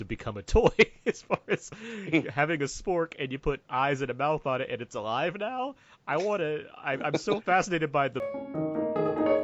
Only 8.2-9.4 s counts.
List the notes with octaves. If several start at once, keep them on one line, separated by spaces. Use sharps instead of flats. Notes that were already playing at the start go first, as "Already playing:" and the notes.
Already playing: C#5
C#4
D#3
A#3 D#4
D#3 G#4
G#4
A#3 D#4 G#4
C#5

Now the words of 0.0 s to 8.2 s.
become a toy. as far as having a spork and you put eyes and a mouth on it and it's alive now. I want to. I'm so fascinated by the